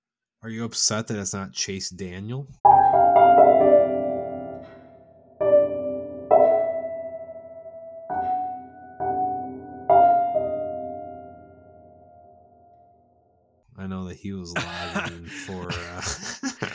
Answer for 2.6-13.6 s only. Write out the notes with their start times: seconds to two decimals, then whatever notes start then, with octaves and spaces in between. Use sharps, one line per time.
2.65 G#5
2.71 G5
2.93 F5
3.16 F5
3.38 E5
3.60 D5
5.41 D5
6.31 E5
8.10 F#5
9.00 F#5
9.89 F5
10.34 D#5